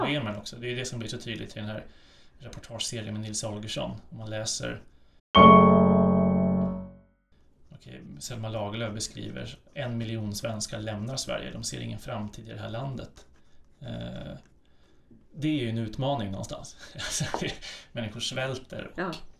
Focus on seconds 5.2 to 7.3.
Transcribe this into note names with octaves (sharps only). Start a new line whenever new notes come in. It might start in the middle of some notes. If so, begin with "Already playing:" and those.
F#1 A3 C#6 C#7 G7